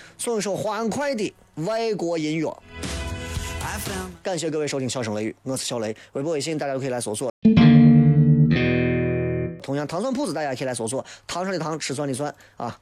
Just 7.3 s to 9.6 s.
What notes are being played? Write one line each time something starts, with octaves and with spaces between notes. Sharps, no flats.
A3
D#2 D3 A#3
E2
B2